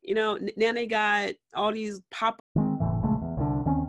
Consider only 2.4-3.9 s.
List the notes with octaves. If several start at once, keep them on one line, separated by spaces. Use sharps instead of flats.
D#3 G#3 C4
F#1 E2 A2 E3
A#1 C#3 G#3 A3
E2
C2 D3
D#2 D#3 C4 C#4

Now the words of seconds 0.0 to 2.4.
you know now they got all these pop